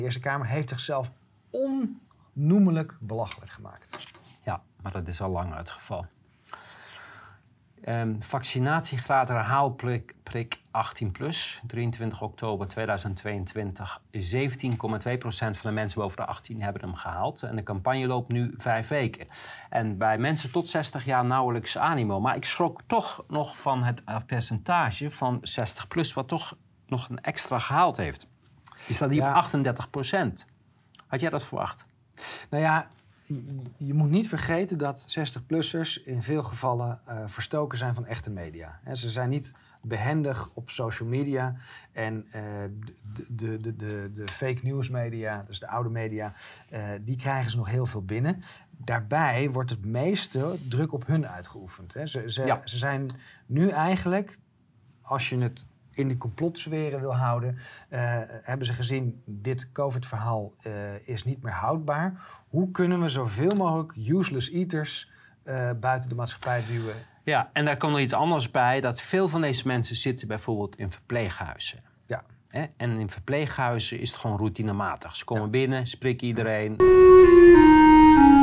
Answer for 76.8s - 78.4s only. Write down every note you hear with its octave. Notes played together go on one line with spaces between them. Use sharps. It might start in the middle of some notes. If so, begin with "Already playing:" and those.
Already playing: F#4
F4
D#4
C#4